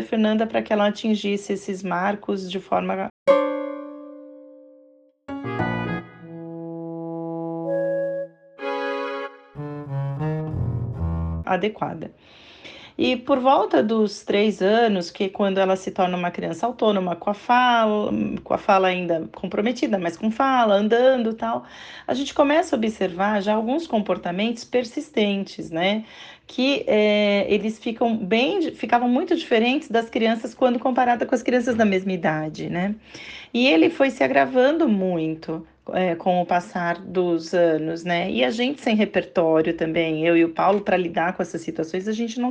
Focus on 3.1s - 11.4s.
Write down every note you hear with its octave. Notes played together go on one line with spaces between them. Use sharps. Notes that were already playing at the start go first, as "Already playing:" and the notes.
D4 C5 C#5
C#4
A#2 G4 G#4
A#1 F3 B4 F#5 A5
E3 F3 G#4
E3
C#5
C#4 G#4 B4 C#5
D3
C#3
D#3
F1 A#2
E2